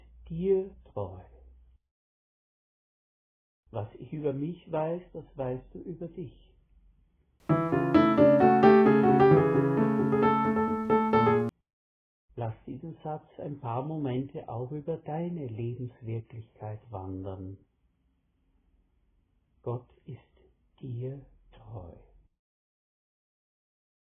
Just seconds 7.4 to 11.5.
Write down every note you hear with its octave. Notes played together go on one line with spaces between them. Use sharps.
E3 E4
C#3 F4
A3 E4
C#3 D4
A3 F#4
A3 G4
C#3 G#4
F#4
C#3
G4
E3
G#4
C#3
A3
C#3
G#4
A3 A4
A3
A4
A3
A3 A4
A#2 A4
G#4